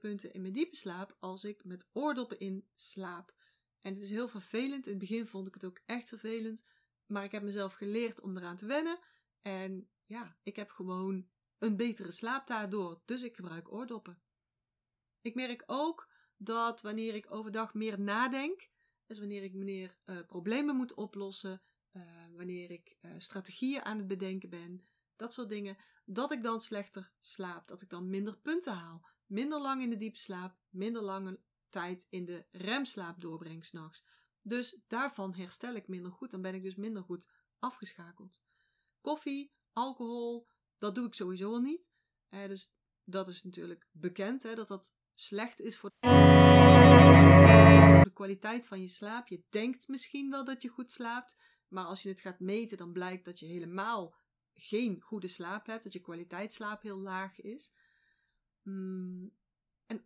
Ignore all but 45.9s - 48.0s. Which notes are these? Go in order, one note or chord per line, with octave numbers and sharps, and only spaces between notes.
F#2 C#3 E3 B3
A3